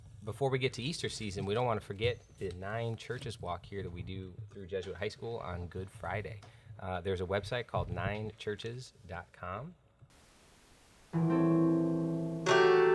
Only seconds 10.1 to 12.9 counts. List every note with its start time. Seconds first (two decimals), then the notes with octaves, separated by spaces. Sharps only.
11.13 D#1 E3
11.30 C4 A4 C#5
12.46 F#3 A3 G4